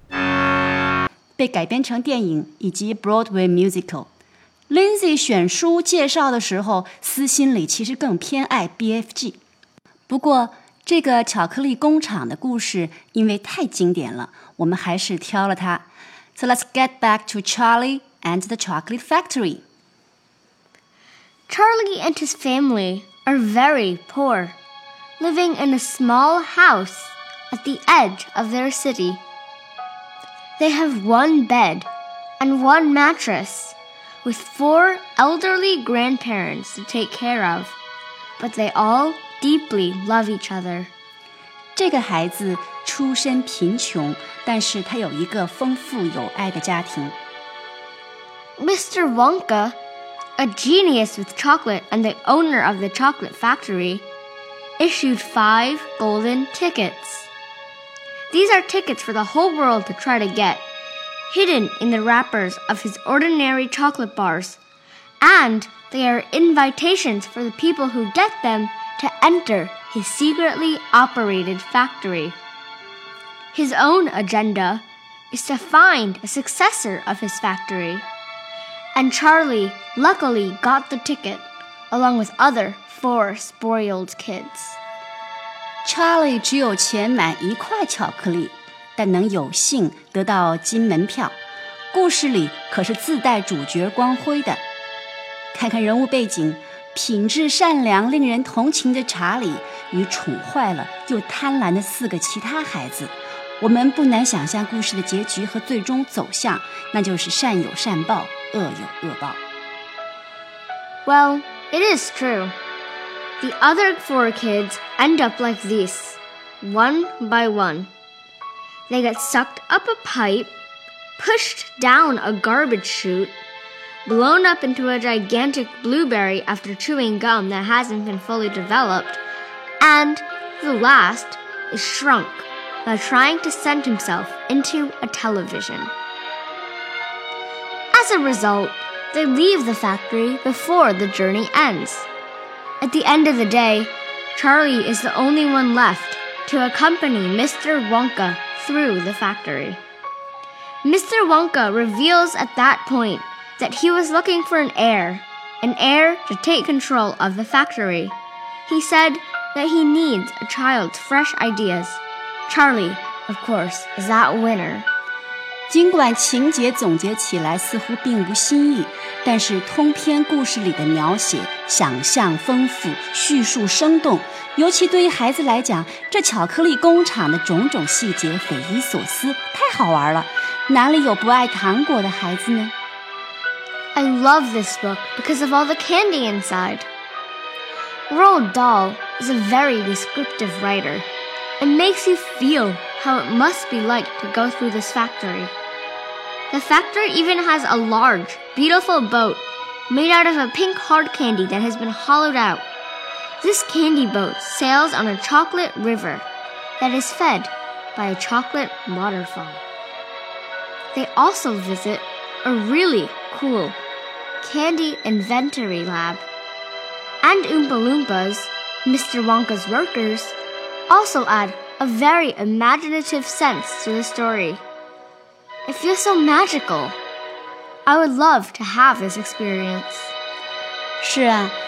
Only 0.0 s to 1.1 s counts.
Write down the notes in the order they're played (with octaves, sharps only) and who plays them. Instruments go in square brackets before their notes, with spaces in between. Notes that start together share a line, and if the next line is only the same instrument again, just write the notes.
[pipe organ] F#2 C#3 F#3 A5